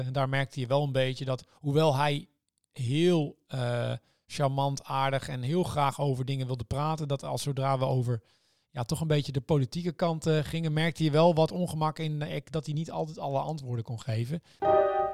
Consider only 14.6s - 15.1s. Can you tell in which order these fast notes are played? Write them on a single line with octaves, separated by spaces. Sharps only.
G4 D#5 F#4 D5